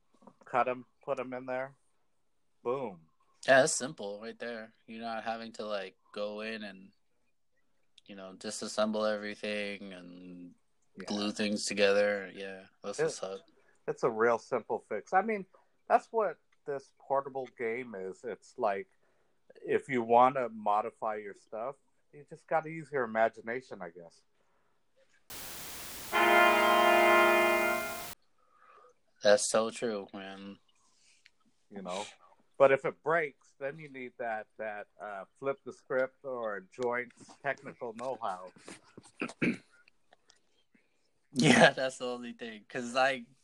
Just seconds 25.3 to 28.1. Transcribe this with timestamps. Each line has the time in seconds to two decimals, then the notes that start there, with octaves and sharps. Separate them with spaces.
26.15 A#2 G#3 E4 F4